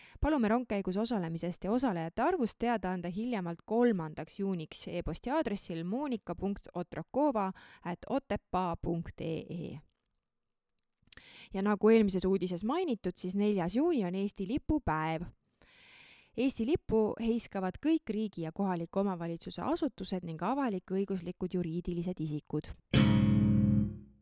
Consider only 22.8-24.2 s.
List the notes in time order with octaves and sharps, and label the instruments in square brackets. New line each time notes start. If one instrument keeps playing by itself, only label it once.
[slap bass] B1 G#2 C#3 F3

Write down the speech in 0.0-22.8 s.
palume rongkäigus osalemisest ja osalejate arvust teada anda hiljemalt kolmandaks juuniks e-posti aadressil monika.otrokova at otepaa.ee ja nagu eelmises uudises mainitud, siis neljas juuni on Eesti lipupäev Eesti lippu heiskavad kõik riigi ja kohaliku omavalitsuse asutused ning avalik-õiguslikud juriidilised isikud.